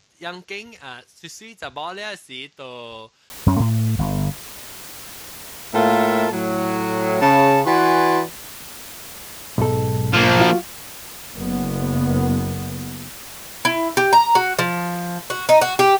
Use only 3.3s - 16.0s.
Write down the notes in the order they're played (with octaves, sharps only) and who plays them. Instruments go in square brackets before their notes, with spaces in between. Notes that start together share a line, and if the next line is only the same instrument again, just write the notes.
[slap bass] F#2 C#4
A2
G1
[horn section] A2 A#3 F4 A4 A#4 E5
A2 F#3
C#3 A5
E3 F#4 B4 D5 G#5 C6
[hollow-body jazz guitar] B1 G#2 A4
[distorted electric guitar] F3 A#3
[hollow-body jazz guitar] F4 F#4 F5
[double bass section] F#1 B3
[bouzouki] E4
G4
A#5
F#4
F3
F#4
D#4
F#4
G4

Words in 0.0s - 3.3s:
用經啊，水水就包咧是到